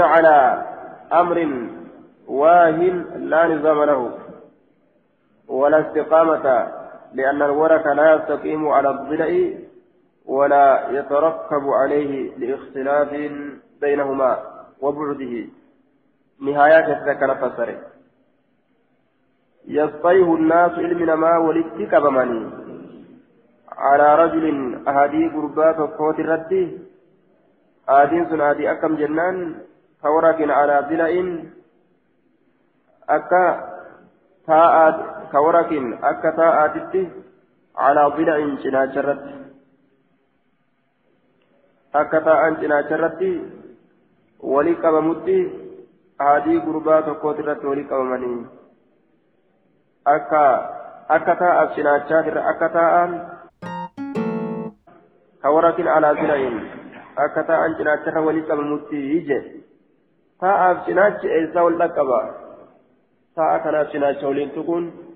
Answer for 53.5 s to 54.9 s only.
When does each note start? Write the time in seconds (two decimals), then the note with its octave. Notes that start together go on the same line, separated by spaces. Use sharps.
53.62 F3 A#5
53.97 C#4
54.15 E3 F#3 A3 A#3